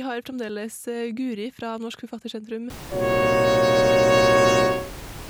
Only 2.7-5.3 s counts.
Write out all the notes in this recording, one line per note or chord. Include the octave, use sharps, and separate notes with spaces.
C2 A#2 D#4 F4 F#4 C#5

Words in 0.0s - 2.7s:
har fremdeles eh, Guri fra Norsk Forfattersentrum